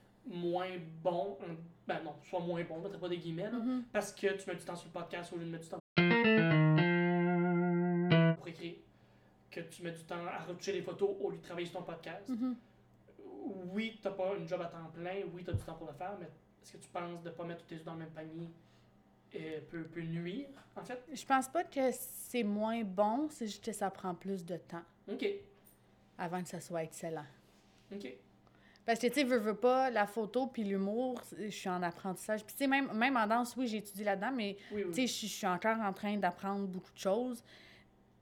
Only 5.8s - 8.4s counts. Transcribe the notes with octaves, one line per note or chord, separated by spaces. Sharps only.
F3
A#3
A3
E3
D#3
F3
E3